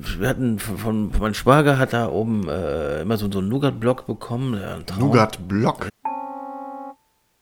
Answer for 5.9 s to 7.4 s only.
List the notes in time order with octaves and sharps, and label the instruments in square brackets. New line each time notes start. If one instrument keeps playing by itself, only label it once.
[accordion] C4 C#4 [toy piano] A5